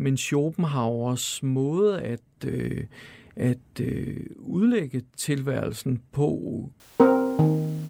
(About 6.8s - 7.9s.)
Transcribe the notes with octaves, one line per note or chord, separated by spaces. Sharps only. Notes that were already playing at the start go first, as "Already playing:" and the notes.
C4 A#4
D#3